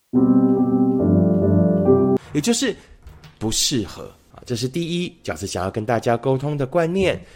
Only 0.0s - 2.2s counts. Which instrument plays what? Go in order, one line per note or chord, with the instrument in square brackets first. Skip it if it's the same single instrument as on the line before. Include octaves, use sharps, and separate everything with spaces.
[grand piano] B2 G3 C4 G4
B2 G3 C4 G4
G2 F3 A3 D4
G2 F3 A3 D4
C3 G3 C4 G4